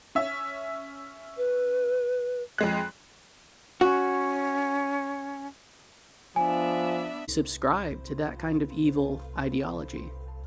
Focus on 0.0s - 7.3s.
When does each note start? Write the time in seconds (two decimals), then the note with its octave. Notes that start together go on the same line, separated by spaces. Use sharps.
0.15 C#4 E5
1.37 B4
2.58 F2 G#3 F#6
3.81 C#4 F#4
6.36 F3 B3 D4 E5 G#5